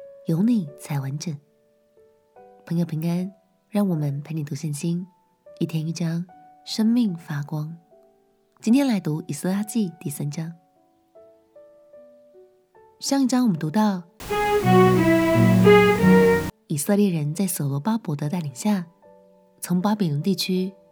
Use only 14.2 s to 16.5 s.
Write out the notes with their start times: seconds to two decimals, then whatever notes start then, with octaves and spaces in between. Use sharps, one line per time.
14.30 G#4
14.64 B2 F#3 F#4
14.98 E4
15.32 A#2 F#3
15.66 G#4
16.00 F#2 D#3 F#3 A#4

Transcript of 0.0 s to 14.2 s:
有你才完整。朋友平安，让我们陪你读圣经，一天一章，生命发光。今天来读以斯拉记第三章。上一章我们读到